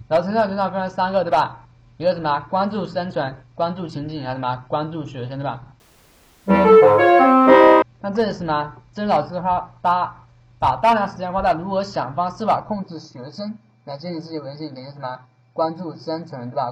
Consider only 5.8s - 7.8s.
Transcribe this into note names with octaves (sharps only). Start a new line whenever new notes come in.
E2 G3
A4
G#2 D3
F4 C#5
C4
G3 C4 D#4 E4 C5 D#5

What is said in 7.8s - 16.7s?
那这里是什么？这老师他大把大量时间花在如何想方设法控制学生来建立自己文献，等于什么？关注生存，对吧？